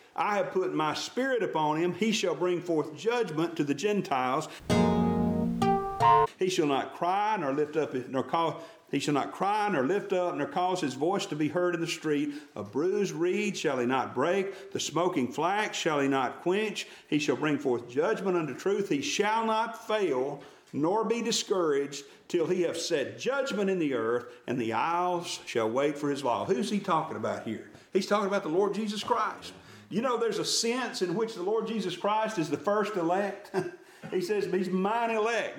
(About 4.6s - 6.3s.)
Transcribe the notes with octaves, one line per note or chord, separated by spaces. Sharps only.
F#2 F3 G#3 A#3
G4
D3 F5 A#5 C6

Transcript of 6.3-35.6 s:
He shall not cry nor lift up nor call. He shall not cry nor lift up nor cause his voice to be heard in the street. A bruised reed shall he not break. The smoking flax shall he not quench. He shall bring forth judgment unto truth. He shall not fail nor be discouraged till he have set judgment in the earth, and the isles shall wait for his law. Who's he talking about here? He's talking about the Lord Jesus Christ. You know, there's a sense in which the Lord Jesus Christ is the first elect. He says, He's mine elect.